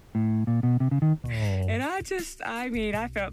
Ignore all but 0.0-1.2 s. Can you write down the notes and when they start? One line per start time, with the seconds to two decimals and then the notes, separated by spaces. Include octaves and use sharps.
0.15 A2
0.47 A#2
0.63 B2
0.80 C3
0.91 C#3
1.02 D#3